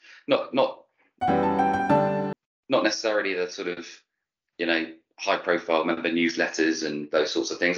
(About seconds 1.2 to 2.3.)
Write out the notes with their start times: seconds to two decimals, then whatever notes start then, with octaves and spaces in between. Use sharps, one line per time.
1.21 F#5
1.27 F#2 E3 G3 C#4 G5
1.43 A5
1.59 G5
1.73 G5
1.89 D3 G3 D4 A5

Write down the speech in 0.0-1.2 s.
not not